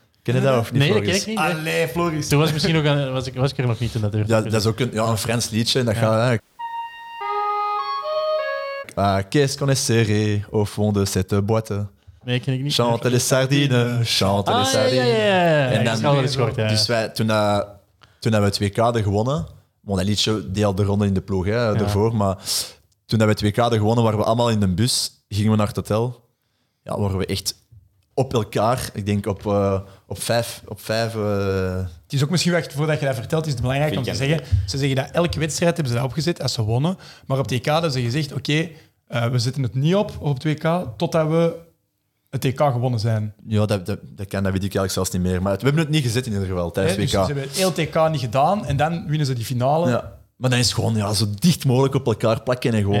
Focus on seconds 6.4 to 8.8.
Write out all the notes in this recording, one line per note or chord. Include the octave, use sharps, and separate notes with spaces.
A#5
G#4
C#6
D#5
C#5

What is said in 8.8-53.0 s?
hè, ah, Qu'est-ce qu'on est serré au fond de cette boîte? Nee, ken ik niet. Chante les sardines, chante Ah, les ja, sardines. ja, ja. En dan- gehoord, ja. Dus wij, toen, dat- toen dat we het WK hadden gewonnen, want dat liedje deelde de ronde in de ploeg hè, daarvoor, maar toen dat we het WK hadden gewonnen, waren we allemaal in de bus, gingen we naar het hotel. Ja, waren we echt op elkaar. Ik denk op, eh, op vijf... Op vijf eh, Het is ook misschien wel echt, voordat je dat vertelt, is het belangrijk om te zeggen. Ze zeggen dat elke wedstrijd hebben ze dat opgezet als ze wonnen. Maar op het EK hebben ze gezegd, oké, eh, we zetten het niet op op het WK totdat we het EK gewonnen zijn. ja, dat, dat, dat kan, dat weet ik eigenlijk zelfs niet meer. Maar het- we hebben het niet gezet in ieder geval, tijdens dus het ze WK. hebben heel het EK niet gedaan en dan winnen ze die finale. Ja. Maar dan is het gewoon ja, zo dicht mogelijk op elkaar plakken en gewoon En